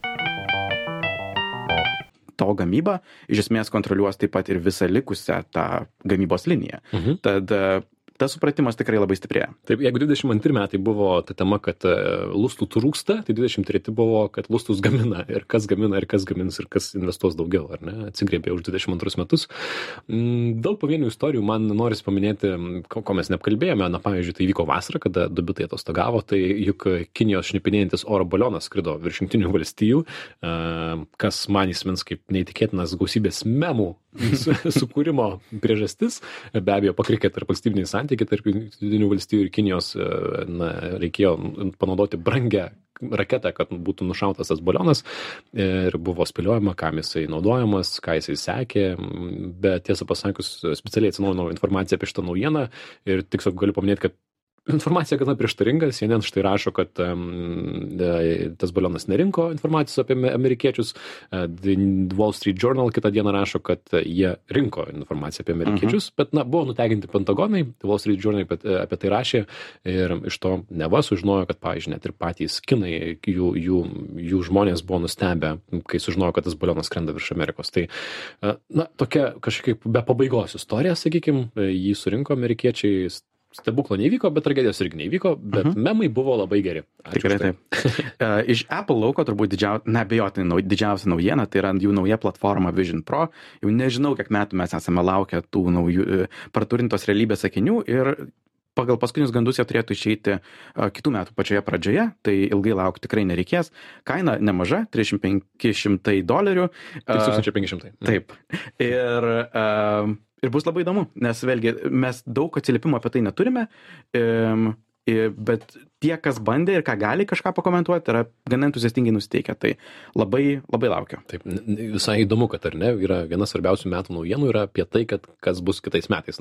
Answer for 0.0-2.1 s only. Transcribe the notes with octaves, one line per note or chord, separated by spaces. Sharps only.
A#3 F#5
E3 F#5
G5
G2
G2 G5
A#3 D5
E3
G2 E5
G2
G3 A#5
B2
E2 G5
F#5
G5